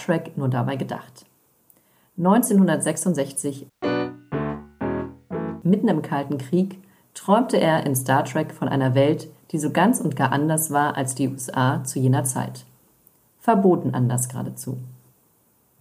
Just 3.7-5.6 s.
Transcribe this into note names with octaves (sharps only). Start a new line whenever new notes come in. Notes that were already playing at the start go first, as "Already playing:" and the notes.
B2 F#3 B3 D4 F#4
D2 D3 A3
E2 B2 G#3 C#4
F#2 E3 A3